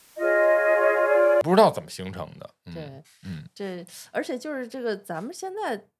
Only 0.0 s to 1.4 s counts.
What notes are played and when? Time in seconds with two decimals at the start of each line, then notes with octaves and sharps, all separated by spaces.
0.17 F4 G#4 C#5 D#5
1.08 D5